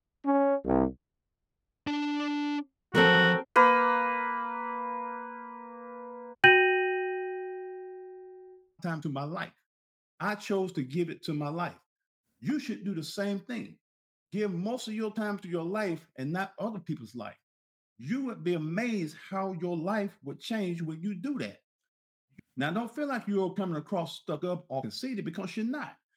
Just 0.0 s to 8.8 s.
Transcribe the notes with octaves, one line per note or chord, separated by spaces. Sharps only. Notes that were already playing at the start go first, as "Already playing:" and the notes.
C#4
C2
D4 A5
F3 F#3 C4 F#4 A4 A#4
A#3 B4
F#4 G5 G6 A#6 D#7 F#7